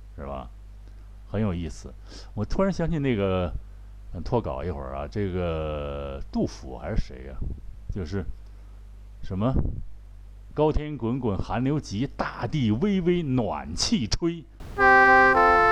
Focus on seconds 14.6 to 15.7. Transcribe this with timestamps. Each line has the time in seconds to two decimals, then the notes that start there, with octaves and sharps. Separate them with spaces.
14.79 C4 G4
15.07 C4
15.35 F4 A4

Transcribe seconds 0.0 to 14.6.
是吧？很有意思。我突然想起那个，脱稿一会儿啊，这个杜甫还是谁呀？就是什么“高天滚滚寒流急，大地微微暖气吹”，